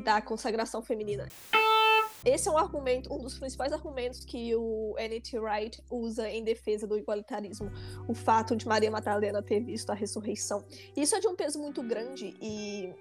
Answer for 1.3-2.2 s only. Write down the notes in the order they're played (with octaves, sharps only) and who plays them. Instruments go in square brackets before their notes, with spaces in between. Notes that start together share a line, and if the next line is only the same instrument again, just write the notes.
[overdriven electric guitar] A4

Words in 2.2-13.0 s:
Esse é um argumento, um dos principais argumentos que o N.T. Wright usa em defesa do igualitarismo, o fato de Maria Madalena ter visto a ressurreição. Isso é de um peso muito grande e